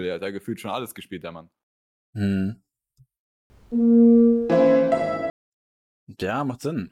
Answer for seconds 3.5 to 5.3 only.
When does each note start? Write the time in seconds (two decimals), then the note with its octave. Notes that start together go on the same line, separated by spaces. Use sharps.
3.72 A#3
4.50 E3 C#4 E4 C5
4.92 G#1 E5